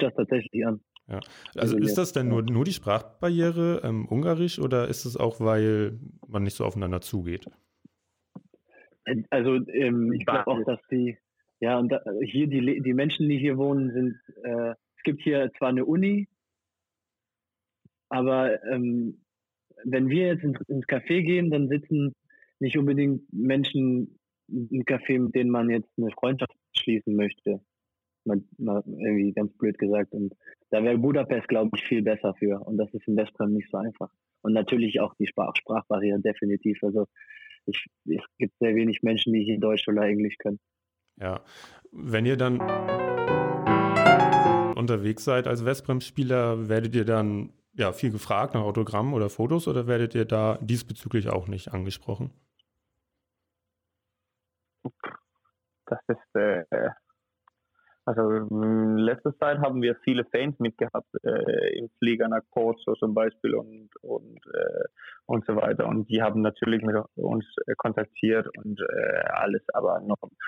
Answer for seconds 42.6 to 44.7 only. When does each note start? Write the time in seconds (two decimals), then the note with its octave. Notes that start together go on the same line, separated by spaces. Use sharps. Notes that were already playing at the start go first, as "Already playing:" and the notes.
Already playing: A2 F#3
42.68 D5
42.88 B2 F#3 C#5
42.99 C5
43.08 B4
43.17 A#4
43.27 C3 D#3 F#3 B4
43.67 A2 E3 G3
43.96 E5
44.05 C3 D#3 F#3 F5
44.20 G#5
44.32 G#5
44.45 A2 F3